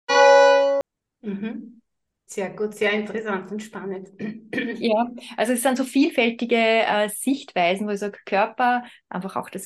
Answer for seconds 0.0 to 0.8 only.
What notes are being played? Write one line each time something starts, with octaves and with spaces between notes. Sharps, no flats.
C#4 B4